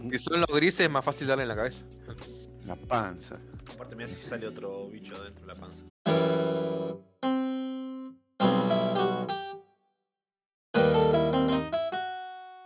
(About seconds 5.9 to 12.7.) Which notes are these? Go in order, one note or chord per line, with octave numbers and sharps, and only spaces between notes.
F#2 E3 G3 E4
C4
B1 B2 G3 C4
E4
G4
F#4
G4
D#2 D#3 G3 B4
A4
E4
C4
C4
D#4
E4
F#4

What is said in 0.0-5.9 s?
Que son los grises, es más fácil darle en la cabeza. La panza. Aparte, mira si sale otro bicho dentro de la panza.